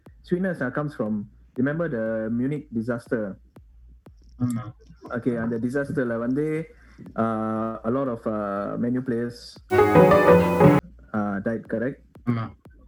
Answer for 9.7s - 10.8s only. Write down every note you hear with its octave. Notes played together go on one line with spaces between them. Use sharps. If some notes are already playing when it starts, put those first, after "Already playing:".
Already playing: G#2 F#4
G#4
D#3 F#3 B4
D5
F2 B4
D3 F#3 G#4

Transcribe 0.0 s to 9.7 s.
sweetness uh, comes from. Remember the Munich disaster? ஆமா Okay, and the disaster like one day, uh, a lot of uh, menu players